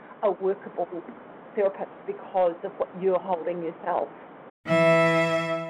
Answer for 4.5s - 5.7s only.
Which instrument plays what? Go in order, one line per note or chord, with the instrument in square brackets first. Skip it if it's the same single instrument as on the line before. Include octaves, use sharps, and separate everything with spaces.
[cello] E3 E5